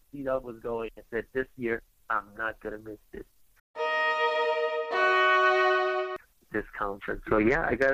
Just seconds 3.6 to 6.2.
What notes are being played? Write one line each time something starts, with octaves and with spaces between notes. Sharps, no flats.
A#4 D#5
F#4 D#5